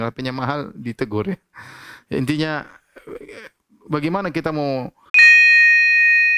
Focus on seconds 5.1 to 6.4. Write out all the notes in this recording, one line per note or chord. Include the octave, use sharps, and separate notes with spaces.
A#6 D#7